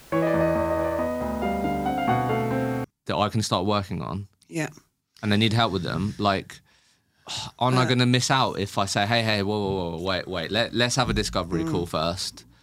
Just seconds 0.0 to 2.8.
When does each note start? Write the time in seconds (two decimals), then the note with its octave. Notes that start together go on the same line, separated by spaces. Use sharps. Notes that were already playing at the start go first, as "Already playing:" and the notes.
0.12 E3 C#5
0.22 D#5
0.27 D5
0.34 E2
0.41 D#5
0.55 E2
0.70 D#5
0.77 E3
0.84 D5
0.99 B3 D#5
1.21 D2
1.42 G3 F5
1.64 D3 F5
1.86 C4 F#5
1.98 F5
2.07 B2 F#5
2.29 A3 F5
2.51 C4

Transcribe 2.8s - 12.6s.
that I can start working on, yeah. and I need help with them. Like, am I Uh, going to miss out if I say, hey, hey, whoa, whoa, whoa, wait, wait, let, let's have a discovery call first,